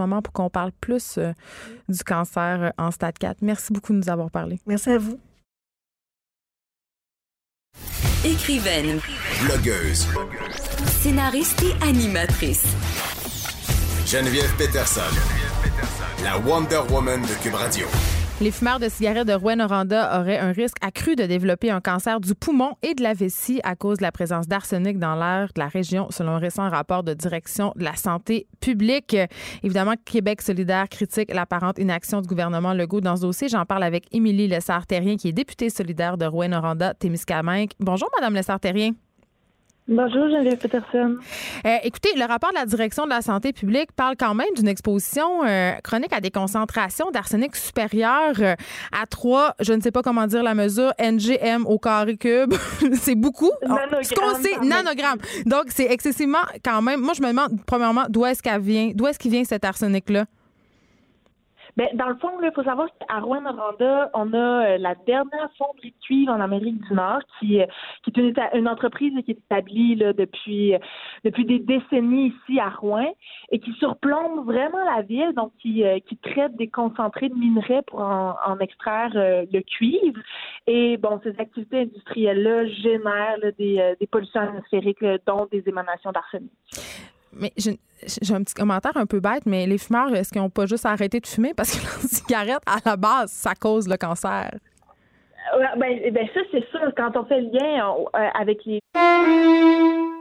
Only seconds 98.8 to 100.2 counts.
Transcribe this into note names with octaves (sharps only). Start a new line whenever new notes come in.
F4
E4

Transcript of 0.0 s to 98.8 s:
moment pour qu'on parle plus euh, du cancer en stade 4. Merci beaucoup de nous avoir parlé. Merci à vous. Écrivaine, Blogueuse. scénariste et animatrice. Geneviève Peterson. La Wonder Woman de Cube Radio. Les fumeurs de cigarettes de Rouen-Noranda auraient un risque accru de développer un cancer du poumon et de la vessie à cause de la présence d'arsenic dans l'air de la région, selon un récent rapport de direction de la santé publique. Évidemment, Québec solidaire critique l'apparente inaction du gouvernement Legault dans ce dossier. J'en parle avec Émilie Lessard-Terrien, qui est députée solidaire de Rouen-Noranda, Témiscamingue. Bonjour, Madame Lessard-Terrien. Bonjour, Geneviève Peterson. Euh, écoutez, le rapport de la direction de la santé publique parle quand même d'une exposition euh, chronique à des concentrations d'arsenic supérieures euh, à 3, je ne sais pas comment dire la mesure, NGM au carré cube. c'est beaucoup. Nanogramme, Ce nanogramme. Donc, c'est excessivement quand même. Moi, je me demande, premièrement, d'où est-ce qu'elle vient, d'où est-ce qu'il vient cet arsenic-là? Ben, dans le fond, il faut savoir qu'à Rouen-Noranda, on a euh, la dernière fonderie de cuivre en Amérique du Nord, qui, euh, est une, une entreprise qui est établie là, depuis, euh, depuis des décennies ici à Rouen et qui surplombe vraiment la ville, donc qui, qui traite des concentrés de minerais pour en, extraire le cuivre. Et bon, ces activités industrielles-là génèrent là, des, des pollutions atmosphériques, dont des émanations d'arsenic. Mais j'ai un petit commentaire un peu bête, mais les fumeurs, est-ce qu'ils n'ont pas juste arrêté de fumer parce que la cigarette, à la base, ça cause le cancer? Ouais, Ben, ben ça, c'est sûr, quand on fait le lien on- euh, avec les,